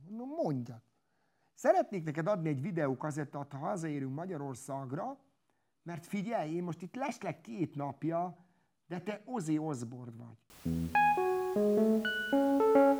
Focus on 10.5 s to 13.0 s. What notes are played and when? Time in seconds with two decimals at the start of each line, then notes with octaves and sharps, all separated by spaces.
10.65 E2
10.95 G#5
11.17 F#4
11.56 G#3
11.77 A3
12.05 F#6
12.33 C#4
12.60 A4
12.75 C#4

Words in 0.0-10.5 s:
Mondom, mondjad. Szeretnék neked adni egy videókazettát, ha hazaérünk Magyarországra, mert figyelj, én most itt leslek két napja, de te Ozzy Osbourne vagy.